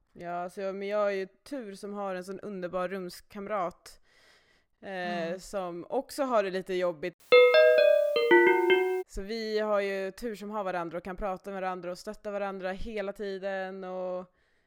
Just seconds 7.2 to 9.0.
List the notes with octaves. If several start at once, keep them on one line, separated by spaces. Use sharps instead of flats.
B4
D#5
D5
A#4
F4
F#4
F#4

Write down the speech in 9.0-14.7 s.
Så vi har ju tur som har varandra och kan prata med varandra och stötta varandra hela tiden och